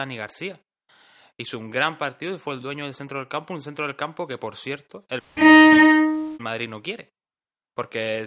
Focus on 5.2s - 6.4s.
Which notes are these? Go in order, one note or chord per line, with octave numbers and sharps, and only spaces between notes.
D#4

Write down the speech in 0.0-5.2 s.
Dani García. Hizo un gran partido y fue el dueño del centro del campo, un centro del campo que, por cierto, el